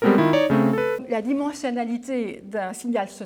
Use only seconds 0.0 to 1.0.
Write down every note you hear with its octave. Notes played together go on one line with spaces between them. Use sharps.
G3 G#3 B3 C4 A4 A#4
D#3 E4 F4
D#4 C#5 D5
C#3 A3 C4
A4 B4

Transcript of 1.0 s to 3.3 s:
dimensionnalité d'un signal